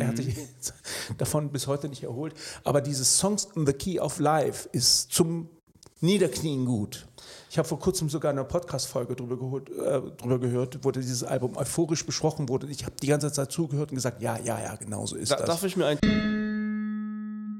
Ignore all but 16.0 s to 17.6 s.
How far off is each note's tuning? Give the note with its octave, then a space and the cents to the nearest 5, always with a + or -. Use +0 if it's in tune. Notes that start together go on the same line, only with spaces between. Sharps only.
G#3 +40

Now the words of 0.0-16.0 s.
Er hat sich davon bis heute nicht erholt. Aber dieses Songs in the Key of Life ist zum Niederknien gut. Ich habe vor kurzem sogar eine Podcast-Folge drüber, äh, drüber gehört, wo dieses Album euphorisch besprochen wurde. Ich habe die ganze Zeit zugehört und gesagt, ja, ja, ja, genau so ist Da, das. darf ich mir einen